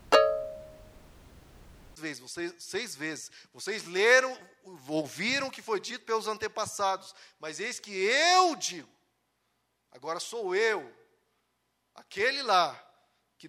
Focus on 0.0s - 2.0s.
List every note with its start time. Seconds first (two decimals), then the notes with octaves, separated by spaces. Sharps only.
0.12 A4 C#5 D#5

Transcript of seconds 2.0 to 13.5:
vezes. Vocês, seis vezes. Vocês leram, ouviram o que foi dito pelos antepassados, mas eis que eu digo. Agora sou eu, aquele lá que